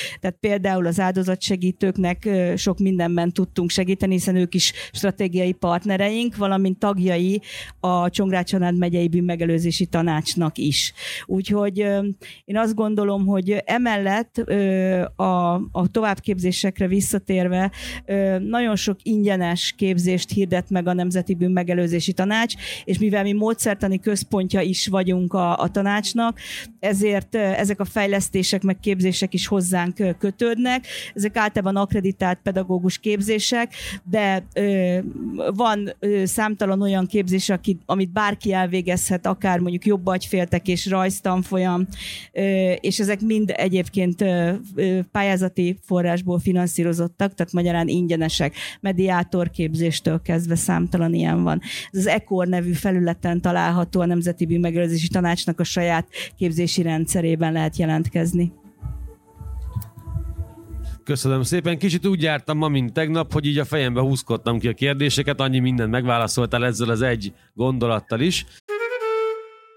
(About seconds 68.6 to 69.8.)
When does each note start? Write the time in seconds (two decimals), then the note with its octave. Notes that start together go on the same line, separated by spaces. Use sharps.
68.69 G#4
68.79 A#4
68.89 B4
69.00 A4